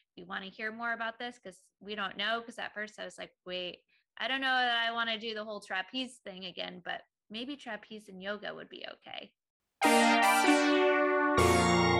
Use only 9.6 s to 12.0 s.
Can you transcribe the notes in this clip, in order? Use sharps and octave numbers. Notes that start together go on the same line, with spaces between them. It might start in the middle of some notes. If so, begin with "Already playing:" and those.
A#3 D4 A#4 D#5 F5 G5
G5 A5 B5 D6 F6 D7
D4 F#4
F2 A#2 F5 C#6 A#6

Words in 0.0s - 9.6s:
We want to hear more about this cuz we don't know. Cuz at first I was like wait I don't know that I want to do the whole trapeze thing again but maybe trapeze and yoga would be okay.